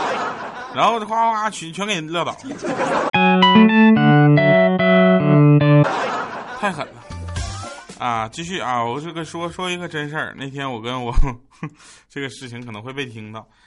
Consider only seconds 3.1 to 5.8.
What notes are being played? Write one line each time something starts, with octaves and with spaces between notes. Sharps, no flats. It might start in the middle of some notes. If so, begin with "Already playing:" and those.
F#3 G#5
B5
A3
A5
D3 F#5
F#3 E5
F#3 E5
D3
D3 D5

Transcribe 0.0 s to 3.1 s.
然后哗哗哗全全给撂倒，